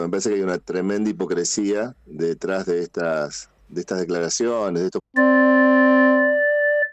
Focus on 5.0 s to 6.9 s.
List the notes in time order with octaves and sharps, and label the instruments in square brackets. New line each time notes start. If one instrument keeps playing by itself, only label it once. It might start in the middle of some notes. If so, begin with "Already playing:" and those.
[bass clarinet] C4 [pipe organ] D5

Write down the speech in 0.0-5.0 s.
Me parece que hay una tremenda hipocresía detrás de estas de estas declaraciones, de estos